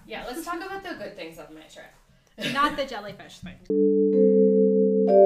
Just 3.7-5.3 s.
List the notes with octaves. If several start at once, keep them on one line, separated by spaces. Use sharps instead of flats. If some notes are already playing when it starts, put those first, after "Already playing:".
Already playing: G3 D4 A4
G3 C4 A4 C5
G4 D5 F5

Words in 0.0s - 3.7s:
Yeah. Let's talk about the good things of my trip. Not the jellyfish thing.